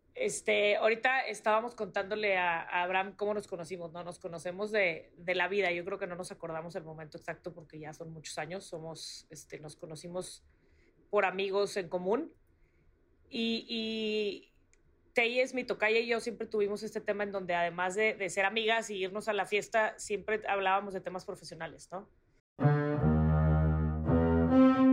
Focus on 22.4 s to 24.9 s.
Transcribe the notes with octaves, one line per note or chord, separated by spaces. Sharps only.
D3
D#2
E2
C4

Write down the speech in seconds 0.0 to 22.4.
Este, ahorita estábamos contándole a, Abraham cómo nos conocimos, ¿no? Nos conocemos de, de, la vida. Yo creo que no nos acordamos el momento exacto porque ya son muchos años. Somos, este, nos conocimos por amigos en común. Y, y Teyes, mi tocaya y yo siempre tuvimos este tema en donde además de, de, ser amigas y irnos a la fiesta, siempre hablábamos de temas profesionales, ¿no?